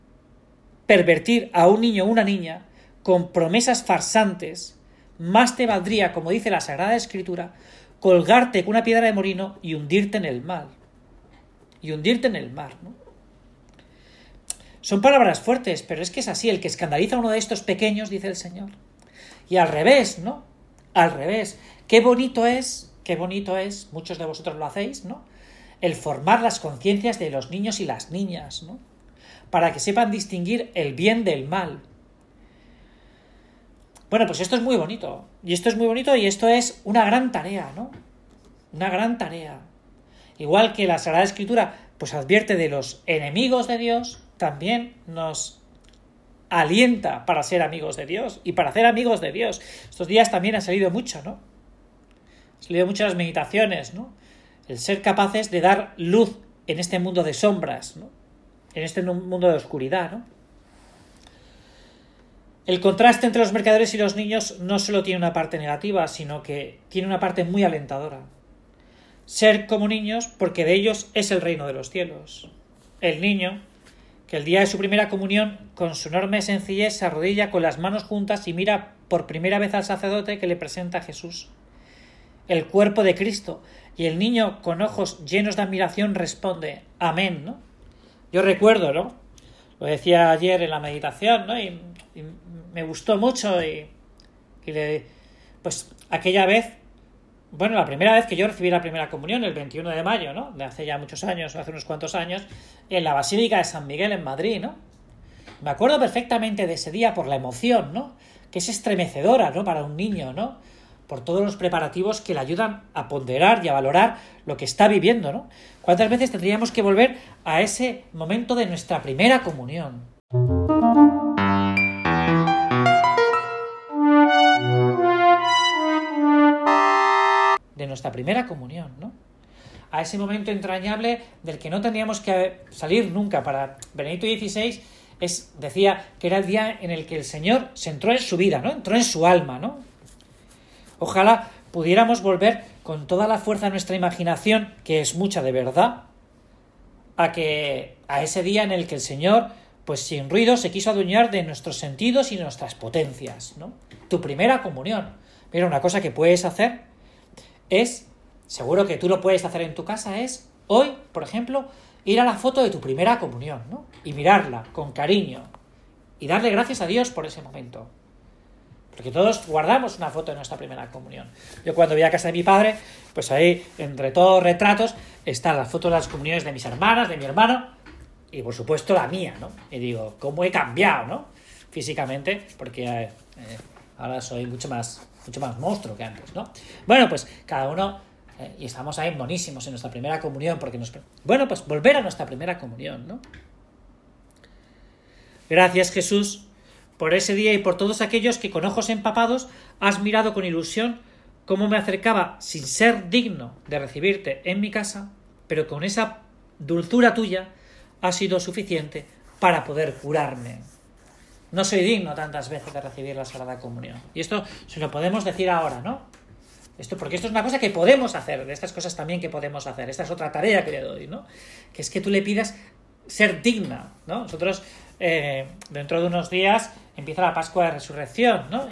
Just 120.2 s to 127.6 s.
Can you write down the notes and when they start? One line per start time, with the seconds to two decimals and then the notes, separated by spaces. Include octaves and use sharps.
120.33 B2
120.48 F2
120.69 D#4
120.82 A#3
120.95 D4
121.37 G2
121.77 D7
122.05 E2
122.28 E3
122.47 G5
122.71 B2
122.86 F5
123.04 B5
123.17 A#4
123.33 E6
123.91 D4
124.24 F#5
124.57 B2
124.93 F4
125.41 B5
125.74 D#4
126.11 D4
126.66 G4 E5 A5 A#5 C6 D#6